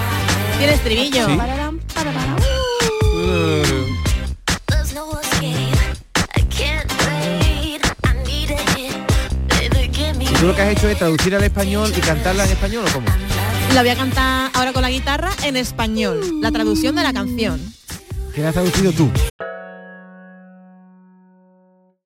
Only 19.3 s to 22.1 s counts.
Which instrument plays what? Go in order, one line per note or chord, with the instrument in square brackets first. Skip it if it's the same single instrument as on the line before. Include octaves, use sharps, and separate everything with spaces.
[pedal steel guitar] F#3 C#5 F#5 [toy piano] A#4 C5 E5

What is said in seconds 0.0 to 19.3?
Tiene estribillo. Sí. ¿Y tú lo que has hecho es traducir al español y cantarla en español o cómo? La voy a cantar ahora con la guitarra en español. La traducción de la canción. Que la has traducido tú.